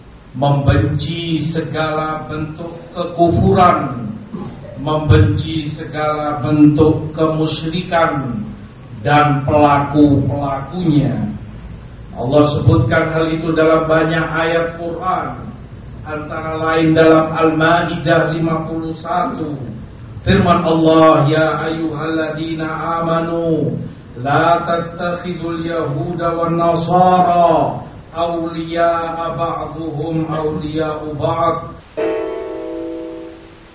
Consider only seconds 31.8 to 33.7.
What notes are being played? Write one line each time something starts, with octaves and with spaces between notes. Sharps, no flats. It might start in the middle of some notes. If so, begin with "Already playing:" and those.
E4 F#4 G4 A4 B4 D#5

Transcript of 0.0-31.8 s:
membenci segala bentuk kekufuran, membenci segala bentuk kemusyrikan dan pelaku-pelakunya. Allah sebutkan hal itu dalam banyak ayat Quran, antara lain dalam Al-Maidah 51. Firman Allah, "Ya ayyuhalladzina amanu, la tattakhidul yahuda wan nasara ba'dhum awliya'u ba'd,